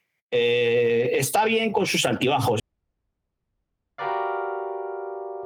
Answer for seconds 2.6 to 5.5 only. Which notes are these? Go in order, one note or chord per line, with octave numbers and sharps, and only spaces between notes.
F#4 G4 A#4 B4 D5 F5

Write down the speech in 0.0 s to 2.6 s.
Eh, está bien con sus altibajos.